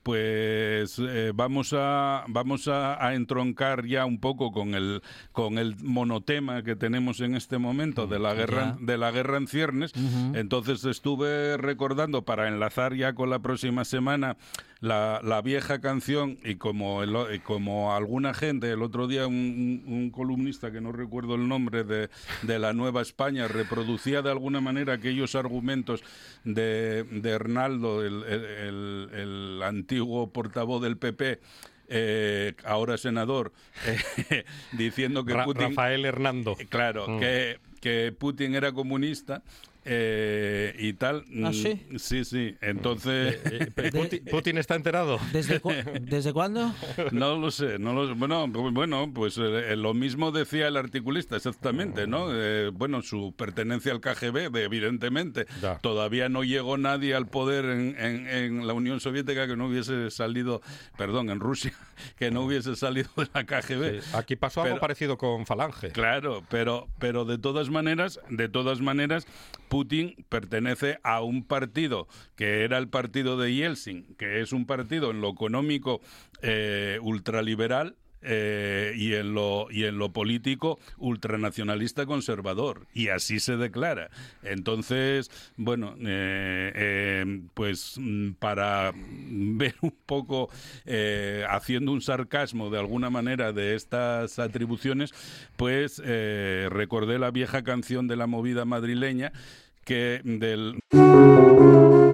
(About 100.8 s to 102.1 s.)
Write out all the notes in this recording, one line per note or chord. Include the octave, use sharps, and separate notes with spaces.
D3 F#4
C#3
C3
C#3 F4
E4
F4